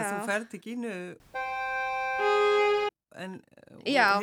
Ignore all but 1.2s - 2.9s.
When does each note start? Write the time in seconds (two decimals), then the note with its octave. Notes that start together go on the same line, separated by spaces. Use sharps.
1.35 C5 G5
2.21 G#4